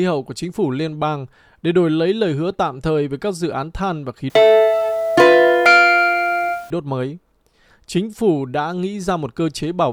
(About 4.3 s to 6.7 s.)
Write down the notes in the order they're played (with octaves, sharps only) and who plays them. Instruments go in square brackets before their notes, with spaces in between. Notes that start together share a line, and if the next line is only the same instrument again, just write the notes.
[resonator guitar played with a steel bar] A4 [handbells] E5
[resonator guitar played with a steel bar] F4 B4
[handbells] F5 F6 D7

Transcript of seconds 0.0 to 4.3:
hậu của chính phủ liên bang để đổi lấy lời hứa tạm thời về các dự án than và khí